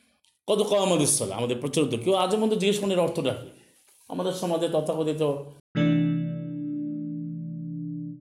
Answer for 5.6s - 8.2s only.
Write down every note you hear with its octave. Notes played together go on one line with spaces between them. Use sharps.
C3 E3 A3 D4